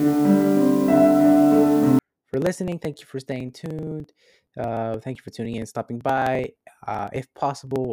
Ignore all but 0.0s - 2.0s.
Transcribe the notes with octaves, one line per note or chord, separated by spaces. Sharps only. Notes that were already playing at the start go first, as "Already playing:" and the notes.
Already playing: D3 A3
G3
C4
D3 E5
D3
A3
C3